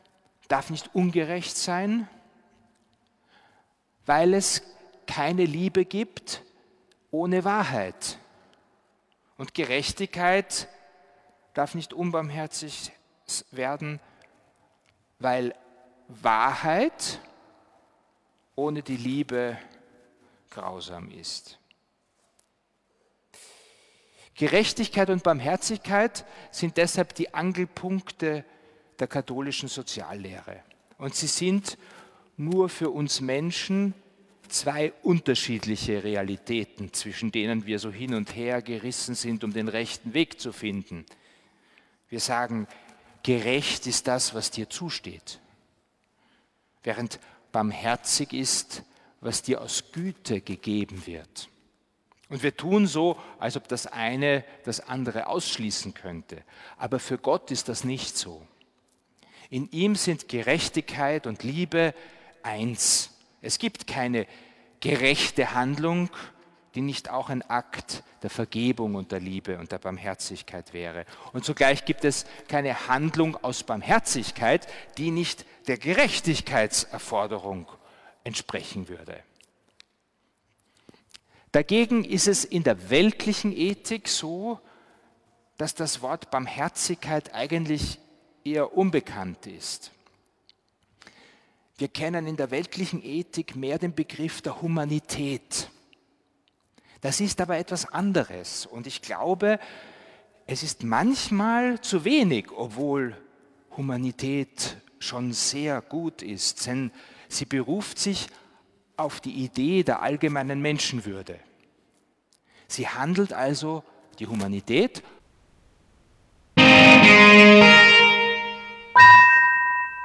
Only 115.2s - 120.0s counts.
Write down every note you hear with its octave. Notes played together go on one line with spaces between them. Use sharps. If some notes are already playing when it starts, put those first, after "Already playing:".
C4 D#4
G#3
A#4
B5 G6 A#6 E7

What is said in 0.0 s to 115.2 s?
darf nicht ungerecht sein, weil es keine Liebe gibt ohne Wahrheit. Und Gerechtigkeit darf nicht unbarmherzig werden, weil Wahrheit ohne die Liebe grausam ist. Gerechtigkeit und Barmherzigkeit sind deshalb die Angelpunkte der katholischen Soziallehre. Und sie sind nur für uns Menschen zwei unterschiedliche Realitäten, zwischen denen wir so hin und her gerissen sind, um den rechten Weg zu finden. Wir sagen, gerecht ist das, was dir zusteht, während barmherzig ist, was dir aus Güte gegeben wird. Und wir tun so, als ob das eine das andere ausschließen könnte. Aber für Gott ist das nicht so. In ihm sind Gerechtigkeit und Liebe eins. Es gibt keine gerechte Handlung, die nicht auch ein Akt der Vergebung und der Liebe und der Barmherzigkeit wäre. Und zugleich gibt es keine Handlung aus Barmherzigkeit, die nicht der Gerechtigkeitserforderung entsprechen würde. Dagegen ist es in der weltlichen Ethik so, dass das Wort Barmherzigkeit eigentlich eher unbekannt ist. Wir kennen in der weltlichen Ethik mehr den Begriff der Humanität. Das ist aber etwas anderes und ich glaube, es ist manchmal zu wenig, obwohl Humanität schon sehr gut ist, denn sie beruft sich auf die Idee der allgemeinen Menschenwürde. Sie handelt also die Humanität